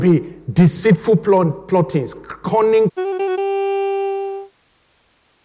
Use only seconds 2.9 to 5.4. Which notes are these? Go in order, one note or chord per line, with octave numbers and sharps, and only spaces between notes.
F#4
G4
F#4
G4
F#4
G4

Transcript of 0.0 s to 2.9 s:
be deceitful plottings, cunning